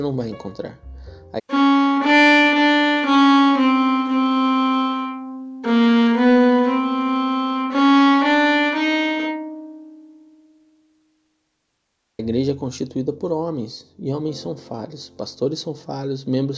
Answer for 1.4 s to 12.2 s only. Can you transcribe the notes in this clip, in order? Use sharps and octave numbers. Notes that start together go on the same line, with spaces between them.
C#4
D4
D4
C#4
C4
C4
A#3
B3
C4
C#4
D4
D#4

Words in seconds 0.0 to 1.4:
não vai encontrar. A